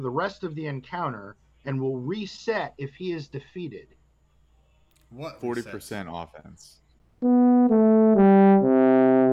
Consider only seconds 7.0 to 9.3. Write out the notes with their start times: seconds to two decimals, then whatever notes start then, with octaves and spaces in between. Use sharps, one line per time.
7.23 B3
7.70 A3
8.16 G3
8.63 C3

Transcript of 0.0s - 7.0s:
the rest of the encounter, and will reset if he is defeated. What? Forty resets? percent offense